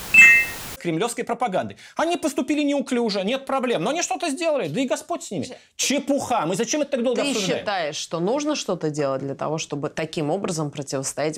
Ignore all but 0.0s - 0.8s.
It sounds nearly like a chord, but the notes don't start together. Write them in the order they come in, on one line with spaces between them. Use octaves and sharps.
E7 C7 A#6